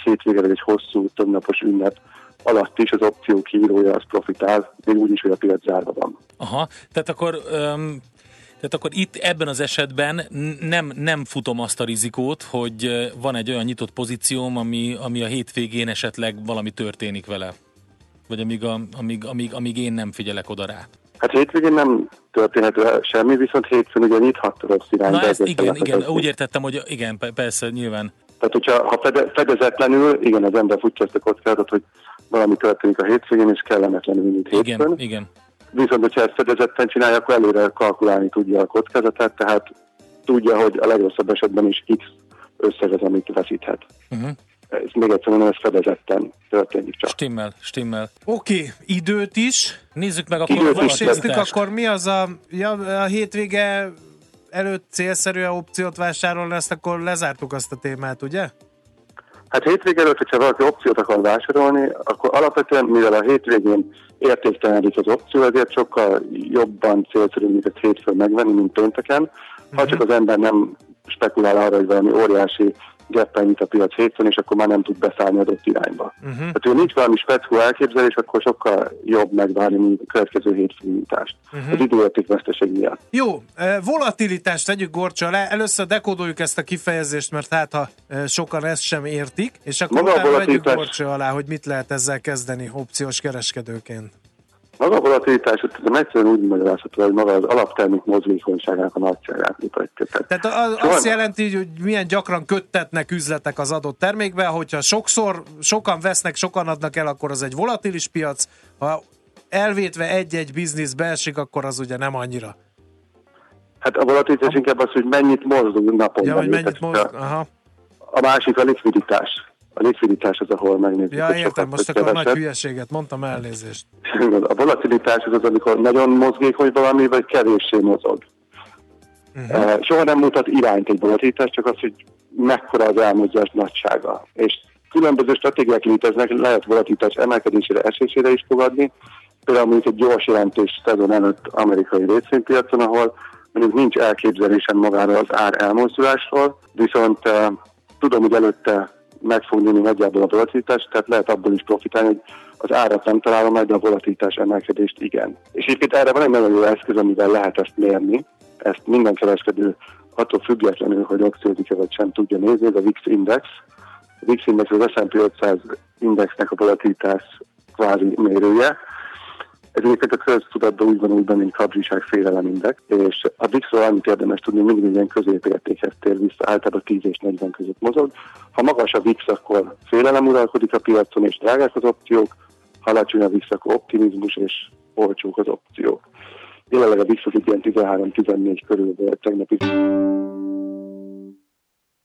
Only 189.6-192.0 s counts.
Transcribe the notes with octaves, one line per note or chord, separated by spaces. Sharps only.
G3 D4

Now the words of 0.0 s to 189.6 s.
hétvégre, vagy egy hosszú, többnapos ünnep alatt is az opció kiírója az profitál, még úgy is, hogy a piac zárva van. Aha, tehát akkor um, tehát akkor itt ebben az esetben nem, nem futom azt a rizikót, hogy van egy olyan nyitott pozícióm, ami, ami a hétvégén esetleg valami történik vele. Vagy amíg, a, amíg, amíg, amíg én nem figyelek oda rá. Hát hétvégén nem történhet semmi, viszont hétfőn ugye nyithat rossz irányba. Na ezt igen, igen, úgy értettem, hogy igen, persze, nyilván. Tehát, hogyha ha fede, fedezetlenül, igen, az ember futja ezt a kockázatot, hogy valami történik a hétvégén, és kellemetlenül, mint hétfőn. Igen, igen. Viszont, hogyha ezt fedezetten csinálja, akkor előre kalkulálni tudja a kockázatát, tehát tudja, hogy a legrosszabb esetben is X összeg az, amit veszíthet. Uh-huh. Ez még egyszer mondom, ez fedezetten történik csak. Stimmel, stimmel. Oké, okay, időt is. Nézzük meg akkor is akkor mi az a, ja, a hétvége előtt célszerű a opciót vásárolni, ezt akkor lezártuk azt a témát, ugye? Hát hétvége előtt, hogyha valaki opciót akar vásárolni, akkor alapvetően, mivel a hétvégén értéktelenedik az opció, ezért sokkal jobban célszerű, ezt hétfőn megvenni, mint pénteken. Ha uh-huh. csak az ember nem spekulál arra, hogy valami óriási geppel nyit a piac hétfőn, és akkor már nem tud beszállni adott irányba. Uh-huh. Tehát, ha nincs valami speckó elképzelés, akkor sokkal jobb megvárni a következő hétfőn nyitást. Uh-huh. Az időértékveszteség miatt. Jó, volatilitást tegyük gorcsa le. Először dekódoljuk ezt a kifejezést, mert hát ha sokan ezt sem értik, és akkor Maga utána vegyük gorcsa alá, hogy mit lehet ezzel kezdeni opciós kereskedőként. Maga a volatilitás, tudom egyszerűen úgy magyarázható, hogy maga az alaptermék mozgékonyságának a nagyságát mutatja. Tehát, az, azt jelenti, hogy milyen gyakran köttetnek üzletek az adott termékbe, hogyha sokszor, sokan vesznek, sokan adnak el, akkor az egy volatilis piac, ha elvétve egy-egy biznisz beesik, akkor az ugye nem annyira. Hát a volatilitás inkább az, hogy mennyit mozdul naponban. Ja, hogy mennyit mozdul, aha. A másik a likviditás a likviditás az, ahol megnézzük. Ja, értem, most akkor keveset. nagy hülyeséget mondtam, elnézést. A volatilitás az az, amikor nagyon mozgékony valami, vagy kevéssé mozog. Uh-huh. Soha nem mutat irányt egy volatilitás, csak az, hogy mekkora az elmozdulás nagysága. És különböző stratégiák léteznek, lehet volatilitás emelkedésére, esésére is fogadni. Például mondjuk egy gyors jelentés szezon előtt amerikai részvénypiacon, ahol mondjuk nincs elképzelésem magára az ár elmozdulásról, viszont uh, tudom, hogy előtte meg fog nőni nagyjából a volatilitás, tehát lehet abból is profitálni, hogy az árat nem találom meg, de a volatilitás emelkedést igen. És itt erre van egy nagyon jó eszköz, amivel lehet ezt mérni. Ezt minden kereskedő attól függetlenül, hogy opciózik-e vagy sem tudja nézni, ez a VIX Index. A VIX Index az S&P 500 indexnek a volatilitás kvázi mérője, ez egyébként a köztudatban úgy van úgy mint kapzsiság félelemindex, és a VIX-ről annyit érdemes tudni, mindig minden középértékhez tér vissza, általában 10 és 40 között mozog. Ha magas a VIX, akkor félelem uralkodik a piacon, és drágák az opciók, ha alacsony a VIX, akkor optimizmus és olcsók az opciók. Jelenleg a VIX az ilyen 13-14 körül volt tegnapi